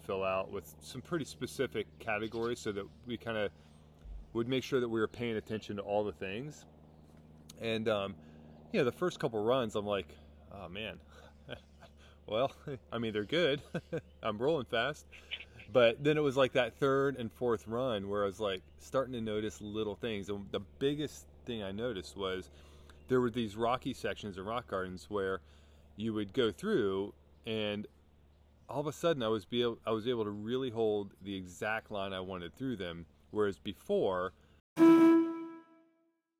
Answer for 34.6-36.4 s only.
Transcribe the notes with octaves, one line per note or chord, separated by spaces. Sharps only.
E4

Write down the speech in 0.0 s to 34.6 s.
fill out with some pretty specific categories, so that we kind of would make sure that we were paying attention to all the things. And um, you know, the first couple runs, I'm like, oh man, well, I mean they're good. I'm rolling fast. But then it was like that third and fourth run where I was like starting to notice little things. And the biggest thing I noticed was there were these rocky sections in rock gardens where you would go through and all of a sudden I was be able, I was able to really hold the exact line I wanted through them whereas before